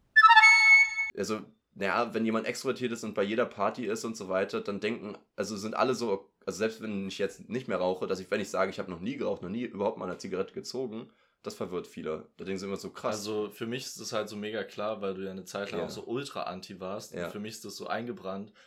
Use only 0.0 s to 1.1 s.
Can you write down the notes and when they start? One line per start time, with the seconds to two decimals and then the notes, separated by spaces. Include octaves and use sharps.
0.16 A6
0.23 E6
0.29 A#5
0.35 A5
0.42 C#7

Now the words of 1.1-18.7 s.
also, naja, wenn jemand extrovertiert ist und bei jeder Party ist und so weiter, dann denken, also sind alle so, also selbst wenn ich jetzt nicht mehr rauche, dass ich, wenn ich sage, ich habe noch nie geraucht, noch nie überhaupt mal eine Zigarette gezogen, das verwirrt viele. Da denken sie immer so krass. Also für mich ist das halt so mega klar, weil du ja eine Zeit lang Ja. auch so ultra anti warst. Ja. Und für mich ist das so eingebrannt.